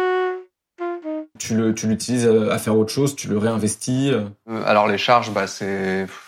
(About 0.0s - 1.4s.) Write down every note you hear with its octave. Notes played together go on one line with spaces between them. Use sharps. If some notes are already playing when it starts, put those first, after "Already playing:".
Already playing: F#4
F4
D#4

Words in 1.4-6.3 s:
tu le tu l'utilises euh, à faire autre chose, tu le réinvestis Euh, alors les charges, bah c'est